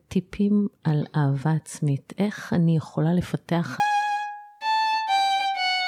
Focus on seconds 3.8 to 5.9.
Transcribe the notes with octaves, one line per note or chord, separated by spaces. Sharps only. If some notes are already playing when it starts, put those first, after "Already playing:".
Already playing: G#5
A5
G5
F#5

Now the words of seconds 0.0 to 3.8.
טיפים על אהבה עצמית? איך אני יכולה לפתח